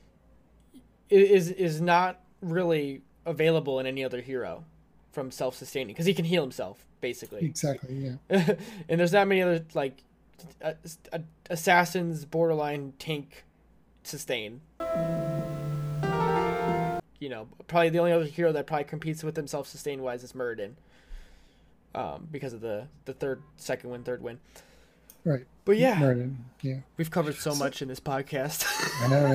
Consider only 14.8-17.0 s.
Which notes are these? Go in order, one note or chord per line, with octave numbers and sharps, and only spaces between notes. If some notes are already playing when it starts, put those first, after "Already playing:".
Already playing: C4 E4
E3
D3
D3
E3 G4
A#4
A4
G4
F3 F4
E3 F4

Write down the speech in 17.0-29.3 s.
you know probably the only other hero that probably competes with himself sustain wise is Muradin um, because of the the third second win third win right. but yeah Murder, yeah. we've covered so much in this podcast I know, man.